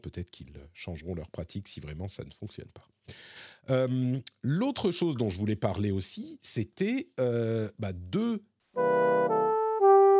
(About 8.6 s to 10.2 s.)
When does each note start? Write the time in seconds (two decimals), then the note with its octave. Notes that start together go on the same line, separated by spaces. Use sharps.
8.76 C#3 E3 G3 A#3 B4
9.28 A4
9.81 G4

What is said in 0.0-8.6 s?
Peut-être qu'ils changeront leur pratique si vraiment ça ne fonctionne pas. Euh, L'autre chose dont je voulais parler aussi, c'était euh, bah, deux